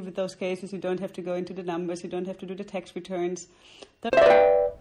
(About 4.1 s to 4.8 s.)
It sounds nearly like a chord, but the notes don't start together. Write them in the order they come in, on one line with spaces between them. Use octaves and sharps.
C5 E5 D5 B4 G5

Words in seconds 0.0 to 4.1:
with those cases. You don't have to go into the numbers. You don't have to do the tax returns. So